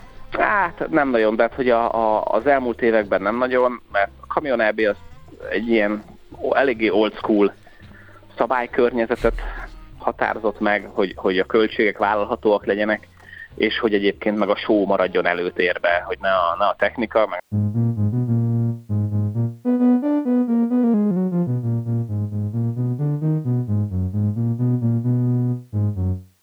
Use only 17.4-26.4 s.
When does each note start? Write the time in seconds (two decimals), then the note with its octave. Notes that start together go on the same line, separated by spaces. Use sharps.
17.51 G#2
17.74 A#2
17.96 G#2
18.12 B2
18.27 A#2
18.89 G#2
19.11 G#2
19.35 A#2
19.65 B3
19.79 B3
20.02 D4
20.25 B3
20.48 A#3
20.70 B3
20.84 A#3
20.94 G#3
21.11 F3
21.16 F#3
21.32 F3
21.47 B2
21.63 A#2
21.85 A#2
22.08 G#2
22.31 G#2
22.53 A#2
22.76 B2
22.99 D3
23.21 D#3
23.45 B2
23.68 G#2
23.91 F#2
24.13 G#2
24.36 A#2
24.59 B2
24.81 A#2
25.04 B2
25.72 G#2
25.96 F#2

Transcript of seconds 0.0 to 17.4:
hát nem nagyon, de hát, hogy a, a, az elmúlt években nem nagyon, mert a kamion EB az egy ilyen eléggé old school szabálykörnyezetet határozott meg, hogy, hogy a költségek vállalhatóak legyenek, és hogy egyébként meg a show maradjon előtérbe, hogy ne a, ne a technika, meg